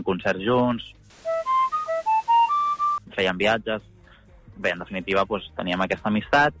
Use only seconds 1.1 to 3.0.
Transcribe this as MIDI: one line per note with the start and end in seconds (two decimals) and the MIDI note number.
1.25 1.40 76
1.45 1.64 84
1.72 1.86 87
1.87 1.99 76
2.05 2.19 81
2.27 2.44 82
2.48 2.72 86
2.78 2.95 86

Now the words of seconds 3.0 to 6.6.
fèiem viatges, bé, en definitiva doncs, teníem aquesta amistat